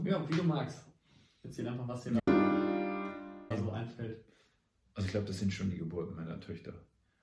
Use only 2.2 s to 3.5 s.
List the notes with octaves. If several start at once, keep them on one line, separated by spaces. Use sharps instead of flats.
G3 D4 D#4 F4